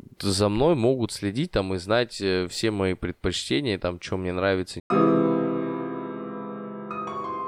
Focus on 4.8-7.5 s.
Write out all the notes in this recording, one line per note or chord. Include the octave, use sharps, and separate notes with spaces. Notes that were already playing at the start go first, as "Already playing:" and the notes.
C#2 C3 E3 G#3 D#6
D#6
C#6
C6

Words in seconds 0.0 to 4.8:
за мной могут следить там и знать э, все мои предпочтения, там, что мне нравится,